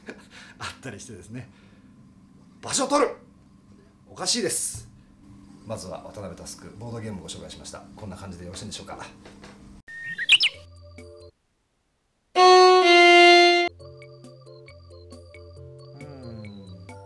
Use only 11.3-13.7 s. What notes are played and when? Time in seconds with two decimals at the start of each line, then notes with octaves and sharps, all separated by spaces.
12.36 F#4
12.84 F4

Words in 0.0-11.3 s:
あったりしてですね。場所を取る。おかしいです。まずは渡辺佑ボードゲームをご紹介しました。こんな感じでよろしいんでしょうか。